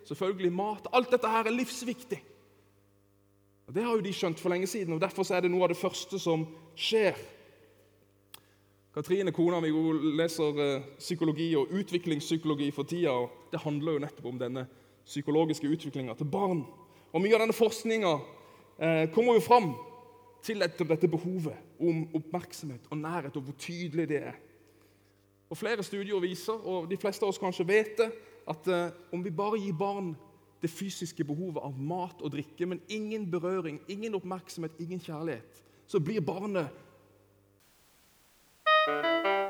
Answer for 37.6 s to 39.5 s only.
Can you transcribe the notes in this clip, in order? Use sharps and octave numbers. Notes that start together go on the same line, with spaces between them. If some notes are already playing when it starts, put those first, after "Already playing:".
D#5
D3
E4
G3